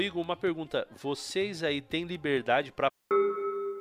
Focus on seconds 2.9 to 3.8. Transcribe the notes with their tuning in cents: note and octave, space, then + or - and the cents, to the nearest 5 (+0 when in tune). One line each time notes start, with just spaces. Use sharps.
G4 +20 E6 -30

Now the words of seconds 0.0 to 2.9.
Igor, uma pergunta. Vocês aí têm liberdade para